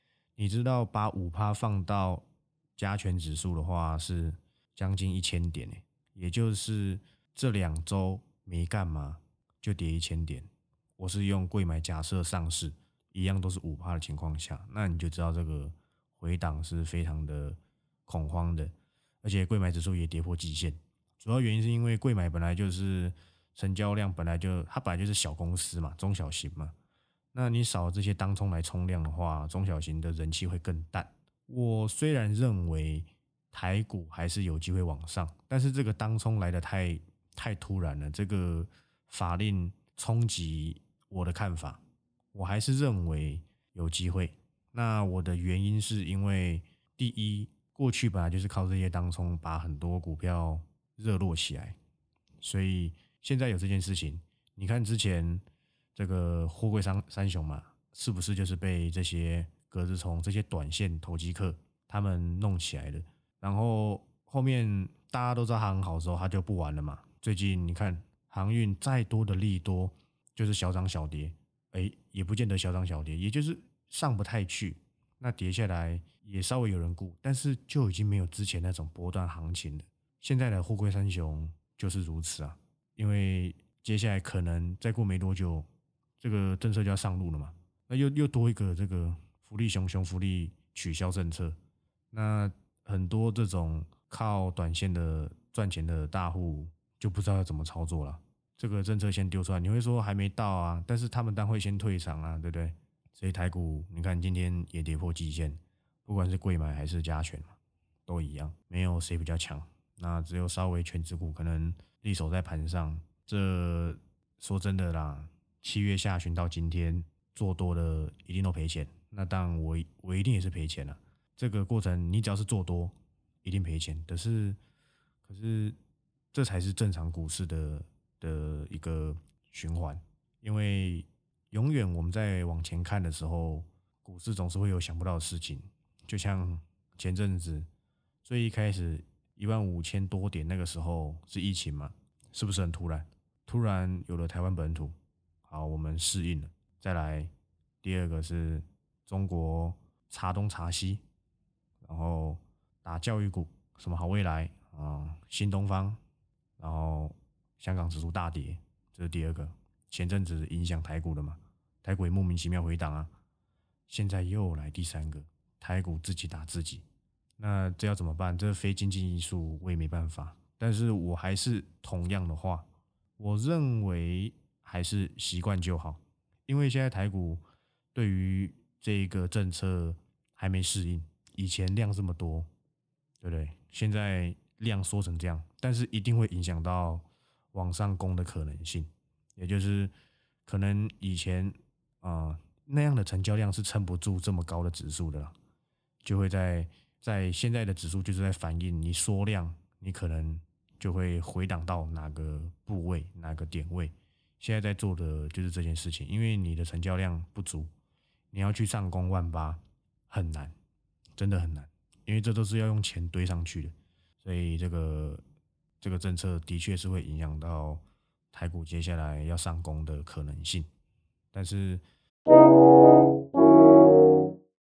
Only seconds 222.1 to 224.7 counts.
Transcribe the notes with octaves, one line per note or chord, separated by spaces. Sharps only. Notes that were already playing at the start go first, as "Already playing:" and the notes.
E2 C#3 E3 B3 D#4
D#4
F#2 D#3 F#3 A#3 C#4 E4